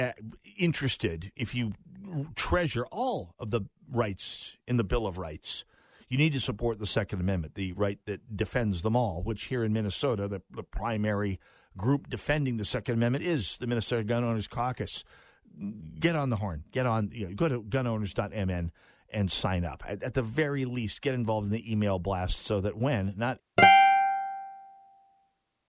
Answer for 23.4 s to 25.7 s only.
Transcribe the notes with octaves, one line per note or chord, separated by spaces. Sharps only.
F5 G5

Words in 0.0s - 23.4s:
interested, if you treasure all of the rights in the Bill of Rights, you need to support the Second Amendment, the right that defends them all, which here in Minnesota, the, the primary group defending the Second Amendment is the Minnesota Gun Owners Caucus. Get on the horn. Get on. You know, go to gunowners.mn and sign up. At, at the very least, get involved in the email blast so that when, not